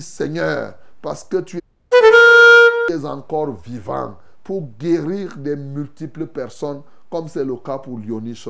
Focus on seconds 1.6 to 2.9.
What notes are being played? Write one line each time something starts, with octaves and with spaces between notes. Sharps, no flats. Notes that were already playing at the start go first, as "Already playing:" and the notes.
B4
A4
A#4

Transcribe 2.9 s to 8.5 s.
es encore vivant pour guérir des multiples personnes, comme c'est le cas pour Lyonie ce